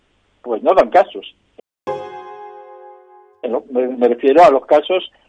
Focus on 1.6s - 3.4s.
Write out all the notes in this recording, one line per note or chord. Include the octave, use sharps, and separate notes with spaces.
F#4 G#4 C5 G#5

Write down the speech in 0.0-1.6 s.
pues no dan casos.